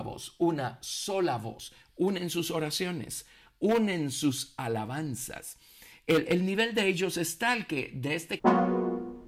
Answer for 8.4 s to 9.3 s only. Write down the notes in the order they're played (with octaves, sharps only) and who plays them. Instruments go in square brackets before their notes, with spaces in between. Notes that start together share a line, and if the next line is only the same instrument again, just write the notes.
[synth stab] F#3 G#3 A#3 B3 F4 F#4